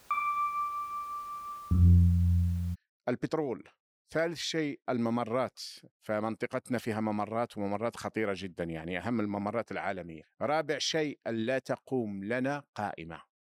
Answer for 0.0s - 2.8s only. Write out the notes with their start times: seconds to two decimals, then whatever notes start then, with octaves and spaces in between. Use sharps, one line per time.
0.11 D6
1.71 F2